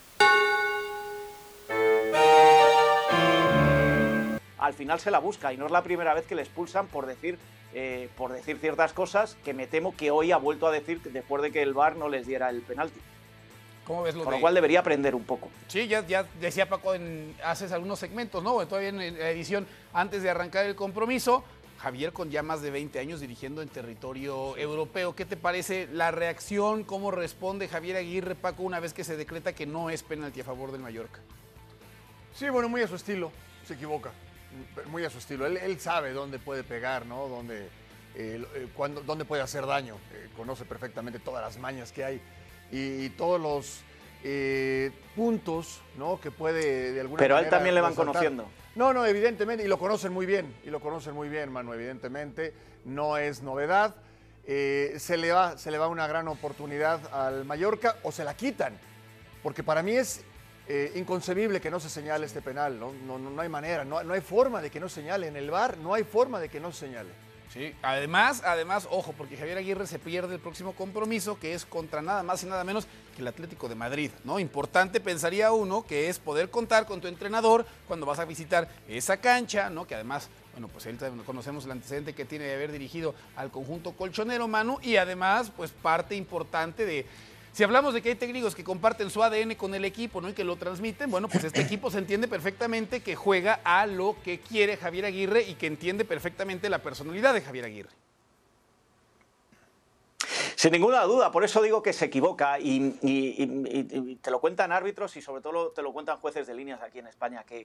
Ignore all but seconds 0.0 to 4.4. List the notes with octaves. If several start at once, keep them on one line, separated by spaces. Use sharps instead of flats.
G#4 G#5 F#6
A2 A4
D#3 A#4 D#5 G5 A#5
D5
A2 E3 F4 C5 C#5
D2